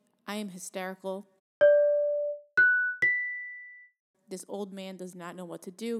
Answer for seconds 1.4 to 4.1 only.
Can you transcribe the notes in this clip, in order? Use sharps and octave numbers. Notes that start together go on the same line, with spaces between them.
D5
F#6
B6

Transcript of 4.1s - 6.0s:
This old man does not know what to do.